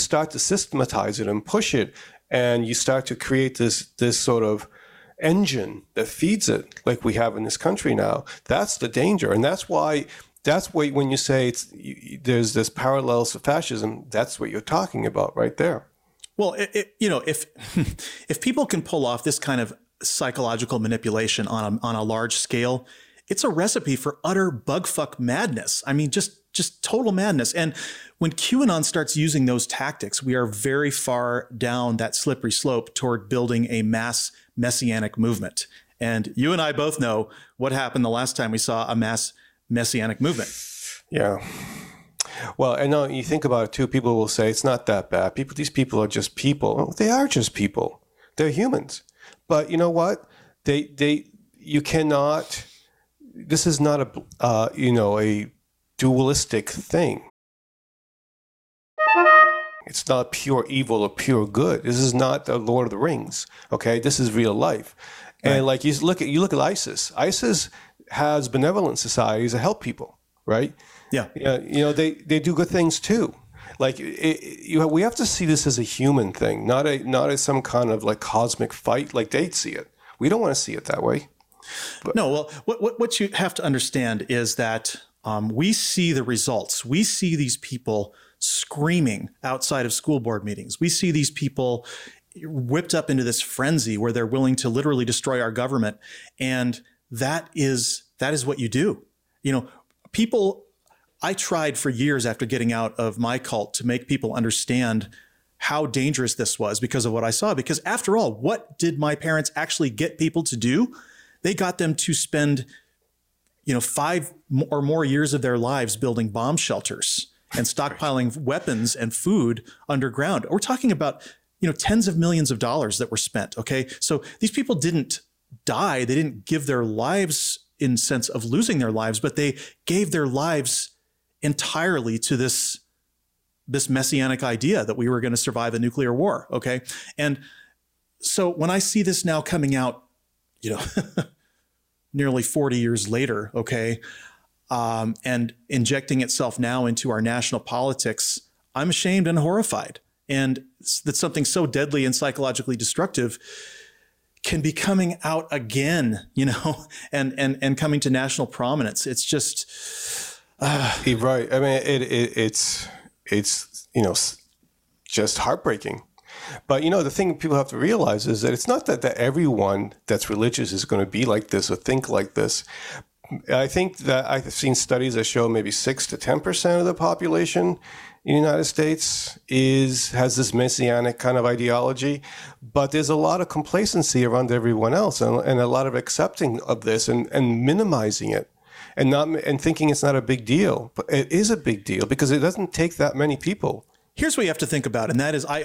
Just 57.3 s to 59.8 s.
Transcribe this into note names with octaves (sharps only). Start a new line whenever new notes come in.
D#5
A5
F4
D#5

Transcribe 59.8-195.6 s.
It's not pure evil or pure good. This is not the Lord of the Rings. Okay, this is real life. And right. like you look at you look at ISIS. ISIS has benevolent societies that help people, right? Yeah. Yeah. You know they they do good things too. Like it, you, we have to see this as a human thing, not a not as some kind of like cosmic fight like they'd see it. We don't want to see it that way. But, no, well, what, what what you have to understand is that um, we see the results. We see these people screaming outside of school board meetings. We see these people whipped up into this frenzy where they're willing to literally destroy our government. And that is, that is what you do. You know, people, I tried for years after getting out of my cult to make people understand how dangerous this was because of what I saw. Because after all, what did my parents actually get people to do? They got them to spend, you know, five or more years of their lives building bomb shelters and stockpiling weapons and food underground. We're talking about, you know, tens of millions of dollars that were spent. Okay. So these people didn't die. They didn't give their lives in sense of losing their lives, but they gave their lives entirely to this, this messianic idea that we were going to survive a nuclear war. Okay. And so when I see this now coming out, you know, nearly 40 years later, okay, um, and injecting itself now into our national politics, I'm ashamed and horrified. And that something so deadly and psychologically destructive can be coming out again, you know, and and and coming to national prominence. It's just Right. I mean, it, it, it's it's you know just heartbreaking. But you know, the thing people have to realize is that it's not that, that everyone that's religious is going to be like this or think like this, I think that I've seen studies that show maybe six to ten percent of the population in the United States is has this messianic kind of ideology, but there's a lot of complacency around everyone else and, and a lot of accepting of this and, and minimizing it and not and thinking it's not a big deal. But it is a big deal because it doesn't take that many people. Here's what you have to think about, and that is, I.